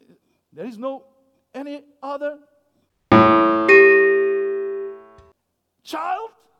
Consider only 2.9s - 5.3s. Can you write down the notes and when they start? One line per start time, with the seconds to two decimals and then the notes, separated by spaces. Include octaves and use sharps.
3.12 A2
3.69 G4 A#6 D#7